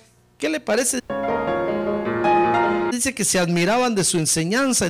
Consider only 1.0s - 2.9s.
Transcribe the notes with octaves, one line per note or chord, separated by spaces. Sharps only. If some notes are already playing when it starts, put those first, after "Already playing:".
C#3 C#5
F5
D#2 A#4 D#5
F3 C#5 F5
G#3
G#3
A#2
F3 D#5 G#5
A#2
F5 A#5
G#3